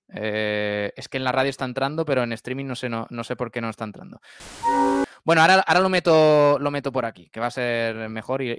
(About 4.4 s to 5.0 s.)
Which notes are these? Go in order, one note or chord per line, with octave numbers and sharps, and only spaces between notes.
C#4 G4 B4 A#5